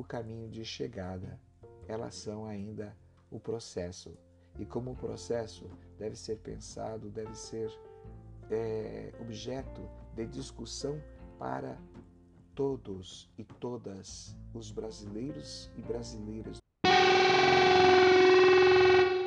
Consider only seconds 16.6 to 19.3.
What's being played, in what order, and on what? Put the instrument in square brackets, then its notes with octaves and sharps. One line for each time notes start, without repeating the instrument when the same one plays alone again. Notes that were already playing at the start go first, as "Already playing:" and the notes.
[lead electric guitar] F#4 G4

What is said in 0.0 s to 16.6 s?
caminho de chegada, elas são ainda o processo. E como o processo deve ser pensado, deve ser é, objeto de discussão para todos e todas os brasileiros e brasileiras